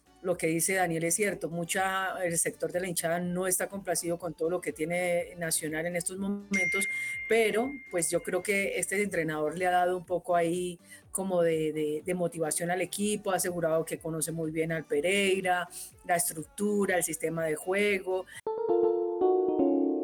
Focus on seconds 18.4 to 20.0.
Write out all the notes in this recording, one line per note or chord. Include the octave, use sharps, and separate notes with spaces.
A4
A#4
F4 A4
F4 A4
D#4 F#4
D#4
C#4 F4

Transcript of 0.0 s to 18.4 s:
lo que dice Daniel es cierto, mucha, el sector de la hinchada no está complacido con todo lo que tiene Nacional en estos momentos, pero pues yo creo que este entrenador le ha dado un poco ahí como de, motivación al equipo, ha asegurado que conoce muy bien al Pereira, la estructura, el sistema de juego,